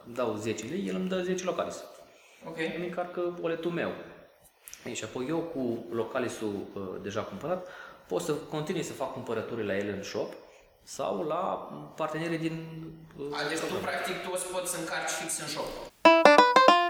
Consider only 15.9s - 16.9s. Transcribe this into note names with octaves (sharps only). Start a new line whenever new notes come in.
E4
D4
B4
C5
F4